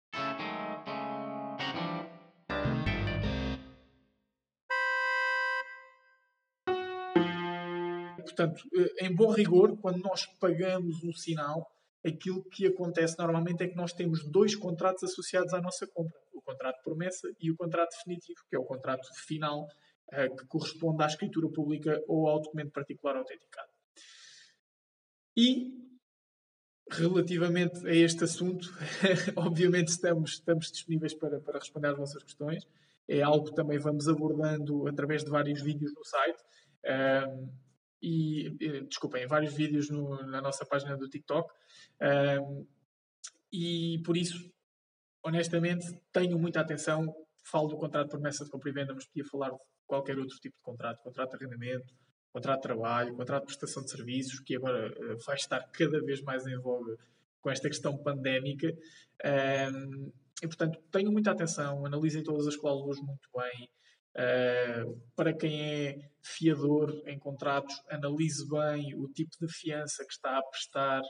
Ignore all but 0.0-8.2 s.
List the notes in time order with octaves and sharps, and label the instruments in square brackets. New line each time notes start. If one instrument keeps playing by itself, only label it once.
[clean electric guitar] C#3 A3 E4 A4
D#3 F#3 G#3 A3
C#3 G#3 A3
C#3 G3 C4 F#4 F#5 A#5
E3 F3 G3 D4
[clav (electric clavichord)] C#2 G3 G#3 [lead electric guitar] D4
[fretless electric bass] C3 A3 [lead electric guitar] D#3
[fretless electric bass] G#1 [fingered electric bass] G2 [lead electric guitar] D#3 F3 [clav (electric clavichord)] A4 E5 G5
[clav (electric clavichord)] D5
[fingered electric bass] C2 G#3 [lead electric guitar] C4 A#4
[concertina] C5 B5
[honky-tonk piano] F#4
F3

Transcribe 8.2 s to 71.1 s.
Portanto, em bom rigor, quando nós pagamos um sinal, aquilo que acontece normalmente é que nós temos dois contratos associados à nossa compra: o contrato de promessa e o contrato definitivo, que é o contrato final que corresponde à escritura pública ou ao documento particular autenticado. E, relativamente a este assunto, obviamente estamos, estamos disponíveis para, para responder às vossas questões. É algo que também vamos abordando através de vários vídeos no site. Um, e, desculpem, vários vídeos no, na nossa página do TikTok. Um, e por isso, honestamente, tenho muita atenção. Falo do contrato de promessa de compra e venda, mas podia falar de qualquer outro tipo de contrato, contrato de arrendamento, contrato de trabalho, contrato de prestação de serviços, que agora uh, vai estar cada vez mais em voga com esta questão pandémica. E, portanto, tenham muita atenção, analisem todas as cláusulas muito bem. Para quem é fiador em contratos, analise bem o tipo de fiança que está a prestar